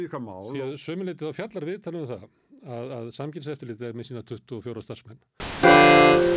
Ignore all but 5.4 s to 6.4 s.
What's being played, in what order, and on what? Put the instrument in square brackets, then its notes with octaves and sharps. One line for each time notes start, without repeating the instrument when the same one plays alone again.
[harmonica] D3 [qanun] F3 [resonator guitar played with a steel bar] G4 B4 C#5 [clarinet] F5